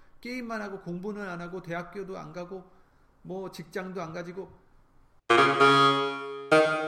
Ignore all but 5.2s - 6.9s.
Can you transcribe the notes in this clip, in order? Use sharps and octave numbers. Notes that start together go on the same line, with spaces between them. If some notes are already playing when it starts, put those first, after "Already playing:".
A#2
C#3
C#3
D#3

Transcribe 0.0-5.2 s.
게임만 하고 공부는 안 하고 대학교도 안 가고 뭐 직장도 안 가지고